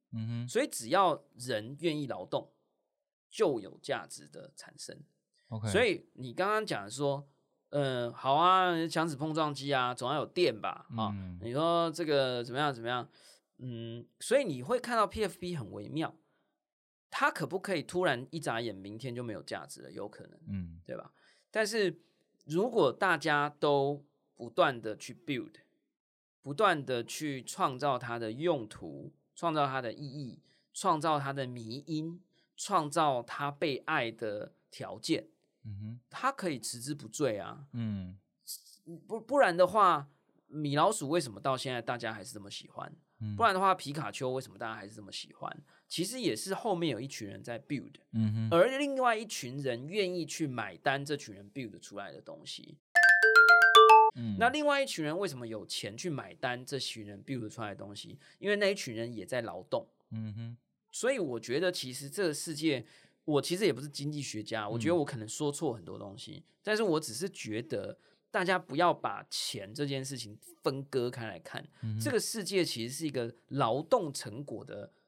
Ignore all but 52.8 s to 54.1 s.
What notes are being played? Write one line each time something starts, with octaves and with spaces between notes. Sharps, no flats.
F5 A6
G6
A6
A4 G6
F6
F5 F6
G6
A4 D6
A5